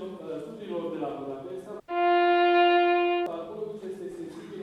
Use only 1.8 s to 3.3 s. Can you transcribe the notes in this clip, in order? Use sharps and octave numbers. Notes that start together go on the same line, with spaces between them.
F4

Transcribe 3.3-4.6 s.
Barbuliu este sensibil